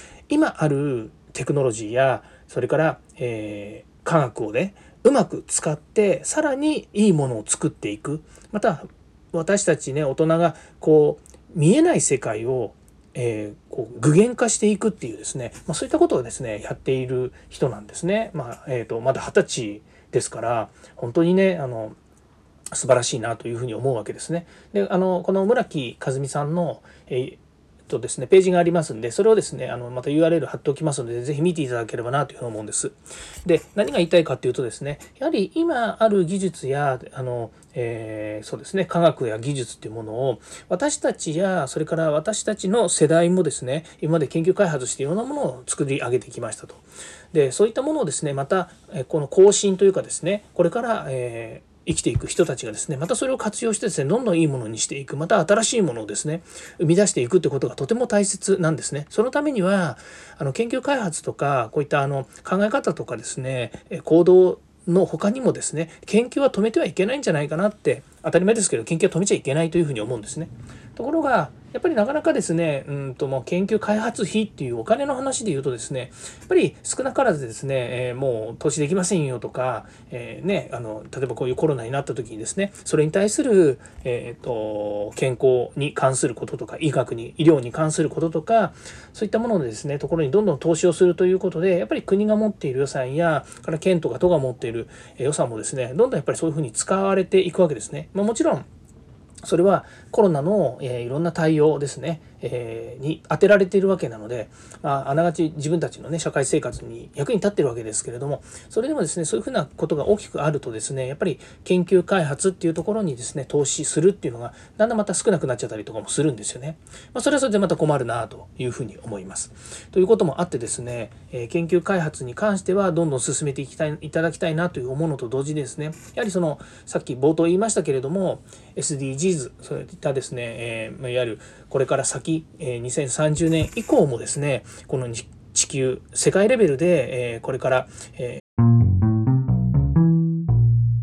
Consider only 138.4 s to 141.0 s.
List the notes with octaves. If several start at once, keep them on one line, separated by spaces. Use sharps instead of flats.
A#2
F#1
A2
C3
B1
C#2
E3
A#1